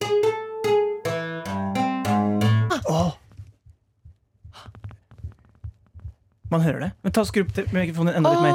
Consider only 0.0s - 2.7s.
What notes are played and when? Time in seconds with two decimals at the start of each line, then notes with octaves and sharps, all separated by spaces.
0.01 G#4
0.23 A4
0.64 G#4
1.05 E3
1.45 G2
1.75 C4
2.05 G#2
2.41 A2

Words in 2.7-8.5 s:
Åh. Man hører det. Men ta Skru opp mikrofonen enda litt mer.